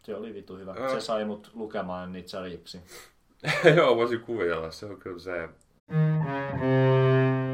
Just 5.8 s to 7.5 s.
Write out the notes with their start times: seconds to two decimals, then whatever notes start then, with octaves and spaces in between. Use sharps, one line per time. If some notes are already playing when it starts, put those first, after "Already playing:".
5.91 D#3
6.26 C#3
6.58 C3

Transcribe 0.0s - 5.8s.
se oli vittu hyvä. Joo. Se sai mut lukemaan niitä sarjiksi. joo, voisin kuvitella, se on kyllä se